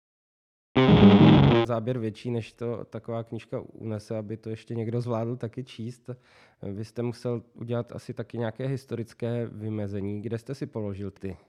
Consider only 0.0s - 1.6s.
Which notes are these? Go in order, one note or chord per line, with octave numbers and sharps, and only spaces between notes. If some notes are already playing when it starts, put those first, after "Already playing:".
C3
E1 A#1 D#2 G#3
G#2 G3 G#3
A2 D#3 G3
F#1 C#2
A#2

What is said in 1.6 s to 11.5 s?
záběr větší, než to taková knížka unese, aby to ještě někdo zvládl taky číst. Eh, vy jste musel udělat asi taky nějaké historické vymezení. Kde jste si položil ty